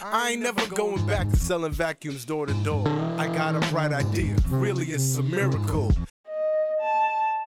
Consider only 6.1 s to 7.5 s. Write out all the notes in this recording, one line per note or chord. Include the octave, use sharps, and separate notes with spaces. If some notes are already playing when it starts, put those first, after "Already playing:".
D#5
A5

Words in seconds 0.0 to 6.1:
I ain't never going back to selling vacuums door to door. I got a bright idea. Really, it's a miracle.